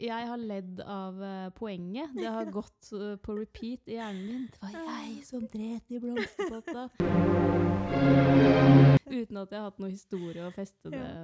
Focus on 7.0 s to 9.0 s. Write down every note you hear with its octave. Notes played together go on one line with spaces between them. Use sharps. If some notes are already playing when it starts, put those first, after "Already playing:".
Already playing: G2 F3
F2 C#3 F3 C#5 F5
D#5 G5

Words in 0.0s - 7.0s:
Jeg har ledd av eh, poenget. Det har gått eh, på repeat i hjernen min. Det var jeg som dret i blomsterpotta.